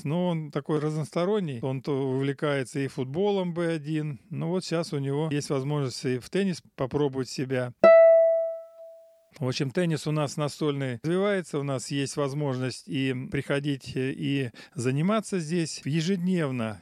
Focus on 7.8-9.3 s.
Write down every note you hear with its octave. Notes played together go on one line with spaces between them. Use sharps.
E5